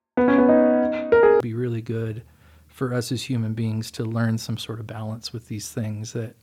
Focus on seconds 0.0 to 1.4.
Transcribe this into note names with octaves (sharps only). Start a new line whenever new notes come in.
B3
C#4
B3
D#4
A#4
G#4